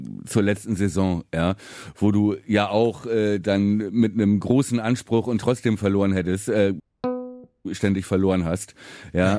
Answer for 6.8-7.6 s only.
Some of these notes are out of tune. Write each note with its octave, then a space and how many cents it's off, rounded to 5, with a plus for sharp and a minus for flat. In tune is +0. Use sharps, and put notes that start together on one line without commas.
B3 +25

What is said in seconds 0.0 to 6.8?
zur letzten Saison, ja, wo du ja auch äh, dann mit einem großen Anspruch und trotzdem verloren hättest, äh,